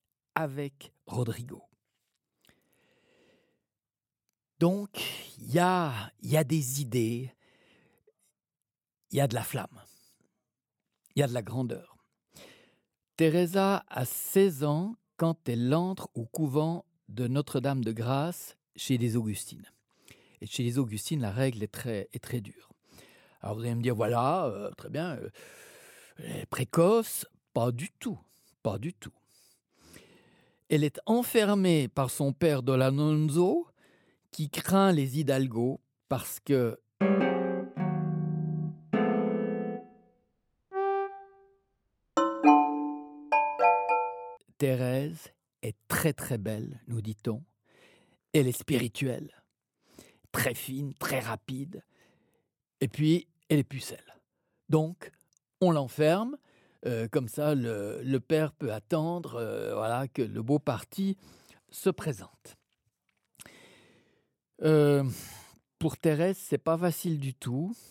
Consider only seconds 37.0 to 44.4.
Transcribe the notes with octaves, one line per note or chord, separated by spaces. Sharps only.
G3 G#3 B4 C#5
F#3 C4 G4 G#4 C5 C#5
D#2 F#3
F3 G#3 A3 B3 C4
G4
E4 C#5 C6 E6
D4 A4 A#4 F#5 A5 C6
D5 A5 B5
B4 D5 F5 A5
B4 A5